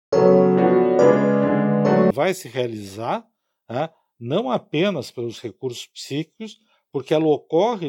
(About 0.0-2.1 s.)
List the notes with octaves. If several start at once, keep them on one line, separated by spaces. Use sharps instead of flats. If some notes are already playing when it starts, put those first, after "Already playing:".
C#3 F#3 B3 A4 C#5
F3 B3 D4 F#4
C#3 G#3 D4 B4 D5
D3 G#3 D4
F#3 A3 D4 F#4 A4 C#5